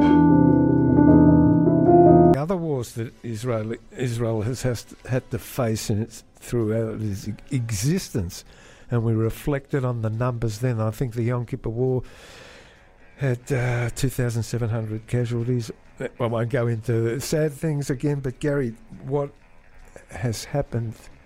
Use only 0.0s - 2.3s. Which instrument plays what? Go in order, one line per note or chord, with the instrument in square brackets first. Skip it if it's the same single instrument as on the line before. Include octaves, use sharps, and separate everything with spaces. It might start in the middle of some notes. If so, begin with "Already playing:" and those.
Already playing: [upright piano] E2 D4
E3
C3
E3
C3
E2
D4
E2 D#4
E2
E2
C3 E4
E2 F4
E2 D#4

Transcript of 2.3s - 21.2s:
other wars that Israel Israel has, has had to face in its throughout its existence, and we reflected on the numbers. Then I think the Yom Kippur War had uh, 2,700 casualties. I won't go into sad things again, but Gary, what has happened